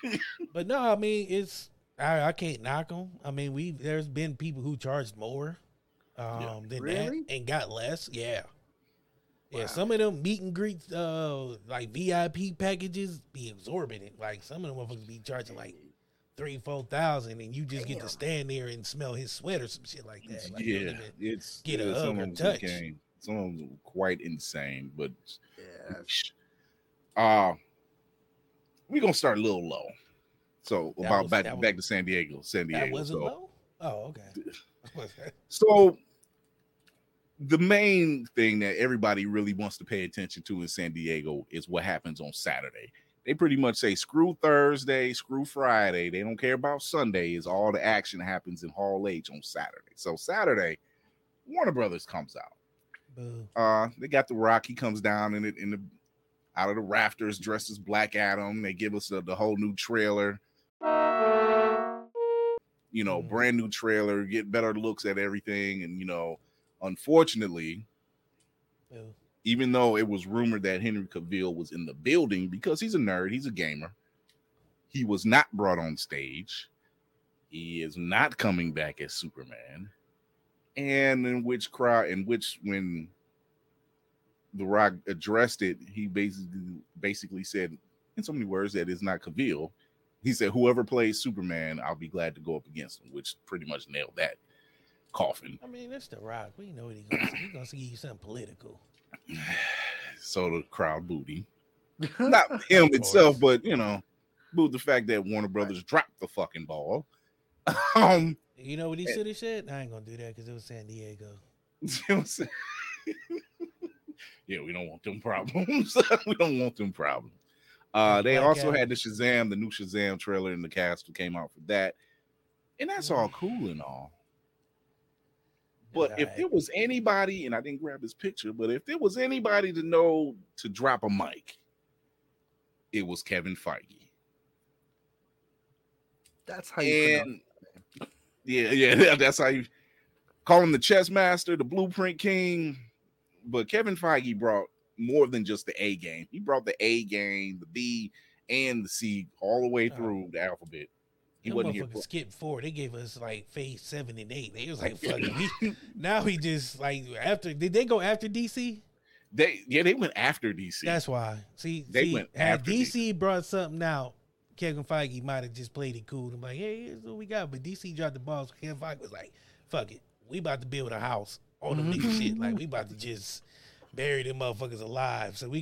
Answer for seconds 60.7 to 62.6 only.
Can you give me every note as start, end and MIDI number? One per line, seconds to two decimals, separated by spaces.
60.83 62.05 58
60.83 61.08 63
60.83 62.05 66
60.83 62.05 76
61.20 61.80 57
62.16 62.56 70